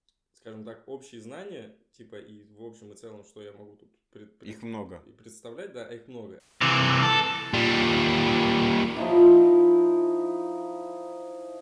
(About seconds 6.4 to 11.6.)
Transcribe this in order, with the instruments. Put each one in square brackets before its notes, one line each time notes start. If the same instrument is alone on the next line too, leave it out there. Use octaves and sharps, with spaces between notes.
[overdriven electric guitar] C3 E3
A4
A#2 G3
[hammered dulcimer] F3 D#4 E4